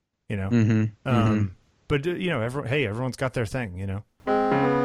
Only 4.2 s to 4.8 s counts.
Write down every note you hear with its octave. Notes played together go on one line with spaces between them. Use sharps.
G#3 C4
C#3
B3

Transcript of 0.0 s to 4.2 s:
you know. Mm-hmm. Um, but uh, you know, hey, everyone's got their thing, you know.